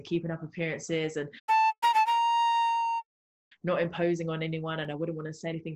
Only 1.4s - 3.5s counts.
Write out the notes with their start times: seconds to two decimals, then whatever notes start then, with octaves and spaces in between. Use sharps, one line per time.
1.49 A5
1.83 A#5
1.94 A5
2.06 A#5